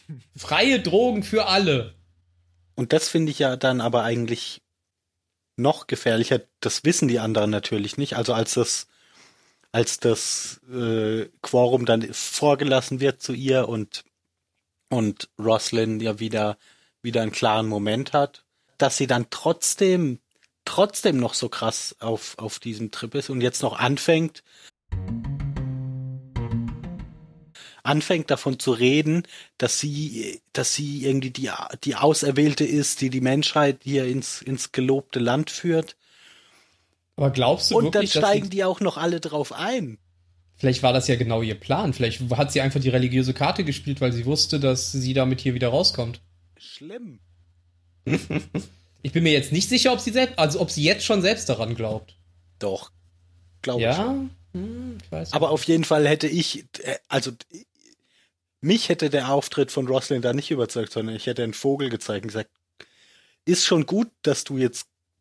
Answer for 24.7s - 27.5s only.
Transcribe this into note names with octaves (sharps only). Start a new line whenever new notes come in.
F#2
A#2
C#3
C#3
C3
A#2
A#2
D#3
F3
D#3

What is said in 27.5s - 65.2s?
anfängt davon zu reden, dass sie, dass sie irgendwie die, die Auserwählte ist, die die Menschheit hier ins, ins gelobte Land führt. Aber glaubst du Und wirklich, dann steigen die auch noch alle drauf ein. Vielleicht war das ja genau ihr Plan. Vielleicht hat sie einfach die religiöse Karte gespielt, weil sie wusste, dass sie damit hier wieder rauskommt. Schlimm. Ich bin mir jetzt nicht sicher, ob sie selbst, also ob sie jetzt schon selbst daran glaubt. Doch, glaube ja? ich. Ja, hm, ich weiß. Aber auf jeden Fall hätte ich, äh, also mich hätte der Auftritt von Roslyn da nicht überzeugt, sondern ich hätte einen Vogel gezeigt und gesagt, ist schon gut, dass du jetzt,